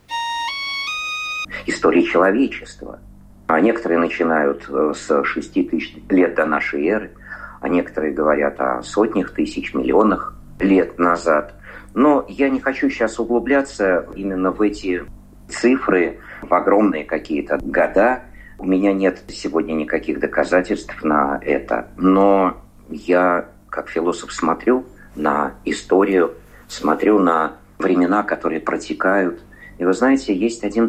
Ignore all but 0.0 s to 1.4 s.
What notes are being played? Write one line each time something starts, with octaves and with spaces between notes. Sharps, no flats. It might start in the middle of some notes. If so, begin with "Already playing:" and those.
A#5
C#6
D#6